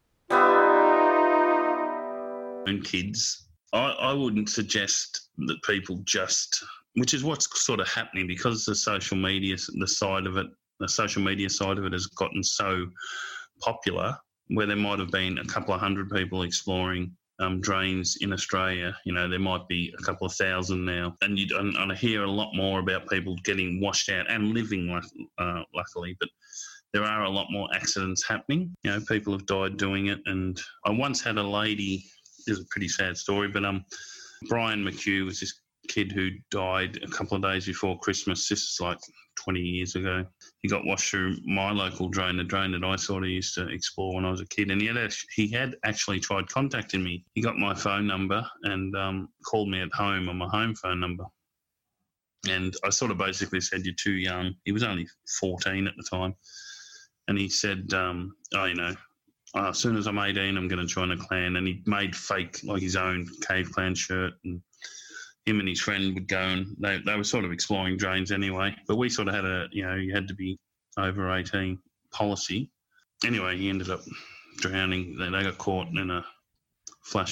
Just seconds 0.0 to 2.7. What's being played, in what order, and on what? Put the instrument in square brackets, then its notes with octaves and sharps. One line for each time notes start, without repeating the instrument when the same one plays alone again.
[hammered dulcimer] G3 B3 E5 [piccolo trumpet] D#4 [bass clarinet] F4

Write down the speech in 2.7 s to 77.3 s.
own kids. I, I wouldn't suggest that people just, which is what's sort of happening because the social media, the side of it, the social media side of it has gotten so popular, where there might have been a couple of hundred people exploring um, drains in Australia. You know, there might be a couple of thousand now, and you and, and I hear a lot more about people getting washed out and living, uh, luckily, but there are a lot more accidents happening. You know, people have died doing it. And I once had a lady, this is a pretty sad story, but um, Brian McHugh was this kid who died a couple of days before Christmas. This is like 20 years ago. He got washed through my local drain, the drain that I sort of used to explore when I was a kid. And he had, he had actually tried contacting me. He got my phone number and um, called me at home on my home phone number. And I sort of basically said, You're too young. He was only 14 at the time and he said, um, "Oh, you know, uh, as soon as I'm 18, I'm going to join a clan. And he made fake, like his own cave clan shirt. And him and his friend would go and they, they were sort of exploring drains anyway. But we sort of had a, you know, you had to be over 18 policy. Anyway, he ended up drowning. They, they got caught in a flash